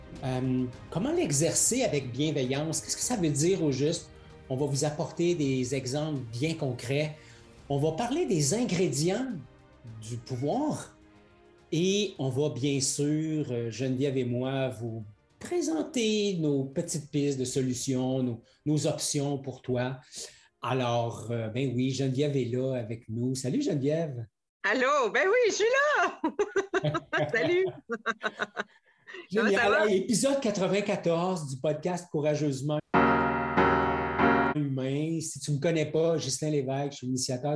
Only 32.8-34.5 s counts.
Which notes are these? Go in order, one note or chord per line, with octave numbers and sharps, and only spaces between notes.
D#2 C#3 F#3 A#3
D#2 C#3 F#3 A#3
D#2 C#3 F#3 A#3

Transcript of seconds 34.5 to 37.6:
Humain. Si tu ne me connais pas, Justin Lévesque, je suis l'initiateur